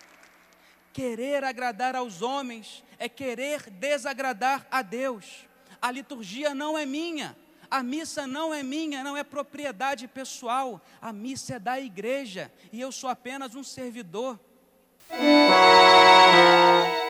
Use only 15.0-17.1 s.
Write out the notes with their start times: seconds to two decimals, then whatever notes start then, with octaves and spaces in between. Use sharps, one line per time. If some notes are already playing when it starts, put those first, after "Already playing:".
15.16 B3 D4 E4 F#5
15.49 F#3 A#4 E5 A#5
16.32 F3